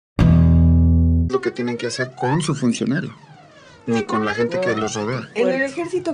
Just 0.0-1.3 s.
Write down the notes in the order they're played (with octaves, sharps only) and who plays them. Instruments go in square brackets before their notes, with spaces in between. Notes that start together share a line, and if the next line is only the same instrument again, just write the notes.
[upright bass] E2 B2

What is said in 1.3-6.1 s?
lo que tienen que hacer con su funcionario, ni con la gente que los rodea. En el ejército,